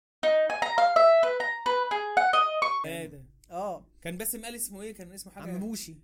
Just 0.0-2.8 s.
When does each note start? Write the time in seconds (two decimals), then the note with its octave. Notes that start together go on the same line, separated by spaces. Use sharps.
0.23 D#4
0.50 G#5
0.62 A#5
0.78 F5
0.96 E5
1.23 B4
1.40 A#5
1.66 B4
1.91 G#4
2.17 F#5
2.33 D#5
2.62 C#6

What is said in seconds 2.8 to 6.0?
ميادة. آه. كان باسم قال اسمه إيه؟ كان اسمه حاجة عم بوشي.